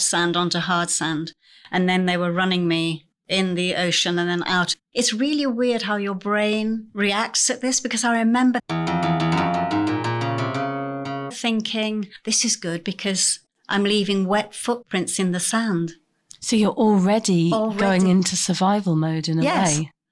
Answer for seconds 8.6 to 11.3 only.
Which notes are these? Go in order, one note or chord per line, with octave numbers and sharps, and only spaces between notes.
E2
F2
E2
E2
F#2
F2
F#2
G#2
A#2
A#2
C#3
C3
C#3
C#3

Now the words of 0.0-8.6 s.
sand, onto hard sand. And then they were running me in the ocean and then out. It's really weird how your brain reacts at this because I remember